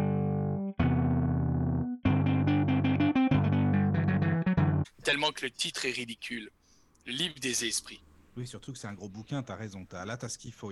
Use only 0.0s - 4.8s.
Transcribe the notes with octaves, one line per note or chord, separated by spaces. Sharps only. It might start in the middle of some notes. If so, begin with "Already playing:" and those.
Already playing: G2 D3 G3
E2 C3 B3
G2 D3 C4
C4
D4
C4
C4
D4
C4
G2 D3 C4
A3
B3
G3
E3
F#3
E3
F#3
F#2 D3 E3